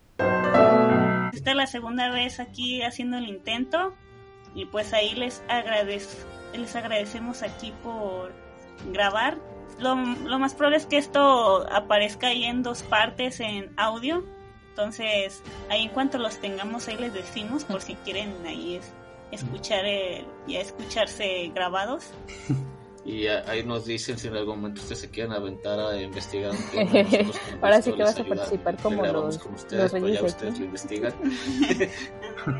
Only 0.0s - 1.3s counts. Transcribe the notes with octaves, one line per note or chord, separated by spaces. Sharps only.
B1 C5
D5
B2 A3 E5
B1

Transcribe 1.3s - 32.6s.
esta es la segunda vez aquí haciendo el intento y pues ahí les agradezco, les agradecemos aquí por grabar. Lo, lo más probable es que esto aparezca ahí en dos partes en audio. Entonces, ahí en cuanto los tengamos ahí les decimos por si quieren ahí es, escuchar el, ya escucharse grabados. Y a- ahí nos dicen si en algún momento ustedes se quieren aventar a investigar Ahora sí que vas a participar como los- con ustedes, los ya reyes ustedes lo investigan.